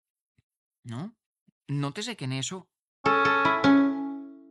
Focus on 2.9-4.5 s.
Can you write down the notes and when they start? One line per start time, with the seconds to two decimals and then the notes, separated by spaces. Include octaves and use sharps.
3.05 C#4 A4
3.25 A4
3.45 E4
3.64 C#4